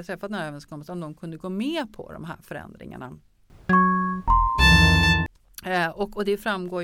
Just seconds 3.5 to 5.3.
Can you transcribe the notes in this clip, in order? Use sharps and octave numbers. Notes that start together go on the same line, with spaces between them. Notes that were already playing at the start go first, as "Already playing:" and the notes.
F#3 C#6 G#6
E1 A#5 C6
C2 F2 D#3 E3 A5